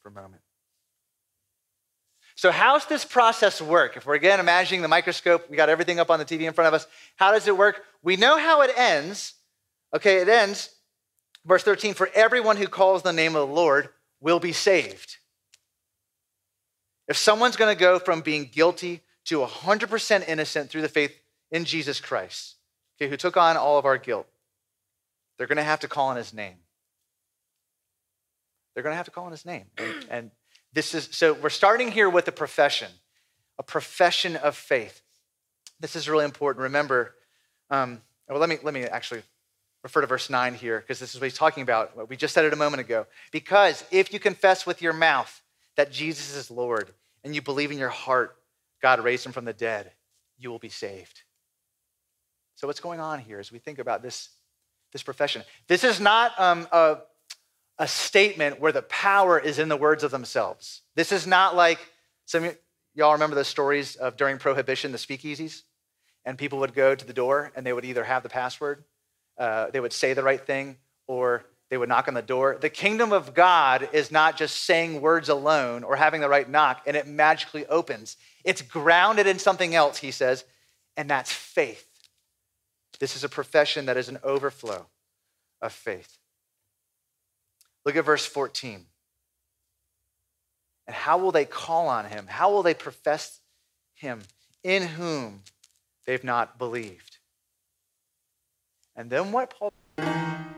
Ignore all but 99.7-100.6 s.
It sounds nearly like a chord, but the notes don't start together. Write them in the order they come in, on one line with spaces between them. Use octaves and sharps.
D#3 E3 D#4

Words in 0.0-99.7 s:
for a moment. So, how's this process work? If we're again imagining the microscope, we got everything up on the TV in front of us. How does it work? We know how it ends. Okay, it ends, verse 13 for everyone who calls the name of the Lord will be saved. If someone's going to go from being guilty to 100% innocent through the faith in Jesus Christ, okay, who took on all of our guilt, they're going to have to call on his name. They're going to have to call on his name. And, and this is so we're starting here with a profession, a profession of faith. This is really important. Remember, um, well, let me let me actually refer to verse 9 here because this is what he's talking about. We just said it a moment ago. Because if you confess with your mouth that Jesus is Lord and you believe in your heart God raised him from the dead, you will be saved. So, what's going on here as we think about this, this profession? This is not um, a, a statement where the power is in the words of themselves. This is not like some y'all remember the stories of during Prohibition, the speakeasies? And people would go to the door and they would either have the password, uh, they would say the right thing, or they would knock on the door. The kingdom of God is not just saying words alone or having the right knock and it magically opens. It's grounded in something else, he says, and that's faith. This is a profession that is an overflow of faith. Look at verse 14. And how will they call on him? How will they profess him in whom they've not believed? And then what Paul